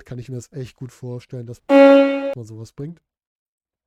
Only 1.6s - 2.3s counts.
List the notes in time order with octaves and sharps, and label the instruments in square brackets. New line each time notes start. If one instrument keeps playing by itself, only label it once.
[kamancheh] C#4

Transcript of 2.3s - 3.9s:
man sowas bringt.